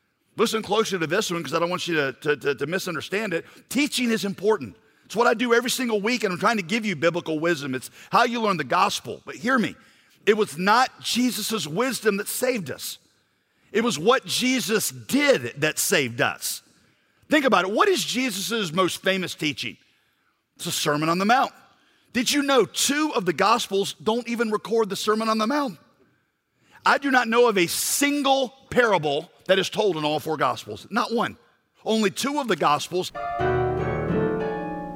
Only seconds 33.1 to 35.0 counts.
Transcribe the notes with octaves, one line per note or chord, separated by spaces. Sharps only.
D5 F5 D6 D#6
D#2 B2 F#4 G4 F#5 E6
D#1 A#2 G4 C#5 C#7
F3 G3 A3 A#3 D4 D#4
C#5 D5 G#5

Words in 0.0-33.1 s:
Listen closer to this one because I don't want you to, to, to, to, misunderstand it. Teaching is important. It's what I do every single week, and I'm trying to give you biblical wisdom. It's how you learn the gospel. But hear me, it was not Jesus' wisdom that saved us. It was what Jesus did that saved us. Think about it. What is Jesus' most famous teaching? It's a Sermon on the Mount. Did you know two of the Gospels don't even record the Sermon on the Mount? I do not know of a single parable that is told in all four Gospels. Not one. Only two of the Gospels